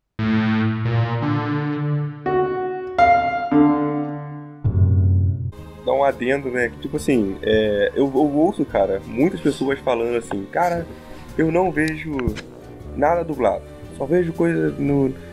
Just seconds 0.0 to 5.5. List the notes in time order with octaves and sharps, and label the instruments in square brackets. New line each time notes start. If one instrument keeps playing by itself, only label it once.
[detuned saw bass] A2
A#2
D3
[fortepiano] F#4
F5
D3
[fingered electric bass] F#2 A2 C3